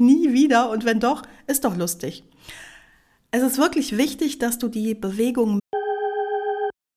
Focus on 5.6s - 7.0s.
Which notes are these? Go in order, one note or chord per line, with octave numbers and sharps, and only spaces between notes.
G#4 G5